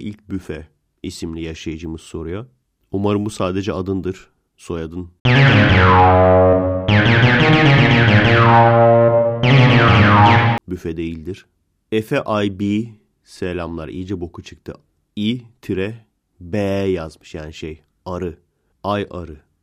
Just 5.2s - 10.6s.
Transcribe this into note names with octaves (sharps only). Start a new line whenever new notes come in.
B2
C#3
A#2
G#2
F#2
G#2
A#2
B2
D#3
D#3
C#3
A#2
A#2
G#2
A#2
B2
C#3
B2
A#2
F#2
G#2
A#2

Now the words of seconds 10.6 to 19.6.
büfe değildir. Efe IB selamlar. iyice boku çıktı. I tire B yazmış yani şey. Arı. Ay arı.